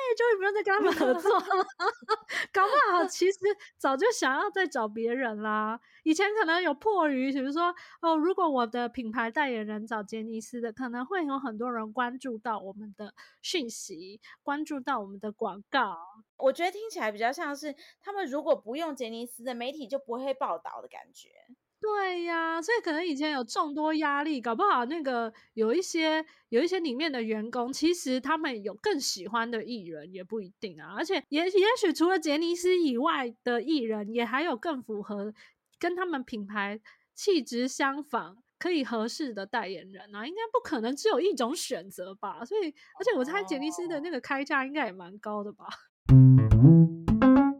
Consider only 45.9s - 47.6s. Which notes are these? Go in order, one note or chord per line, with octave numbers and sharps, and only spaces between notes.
C3
A2
A2
E3
A3
C4
C#4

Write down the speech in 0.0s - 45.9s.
终于不用再跟他们合作了。搞不好其实早就想要再找别人啦。以前可能有迫于，比如说哦，如果我的品牌代言人找杰尼斯的，可能会有很多人关注到我们的讯息，关注到我们的广告。我觉得听起来比较像是他们如果不用杰尼斯的媒体就不会报道的感觉。对呀，所以可能以前有众多压力，搞不好那个有一些有一些里面的员工，其实他们有更喜欢的艺人，也不一定啊。而且也也许除了杰尼斯以外的艺人，也还有更符合跟他们品牌气质相仿、可以合适的代言人啊。应该不可能只有一种选择吧？所以，而且我猜杰尼斯的那个开价应该也蛮高的吧。